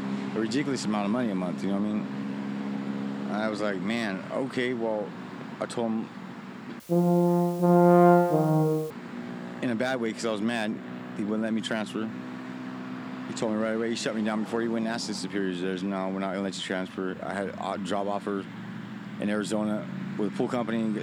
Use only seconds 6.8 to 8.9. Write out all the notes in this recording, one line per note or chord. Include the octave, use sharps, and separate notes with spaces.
F3
F3
D#3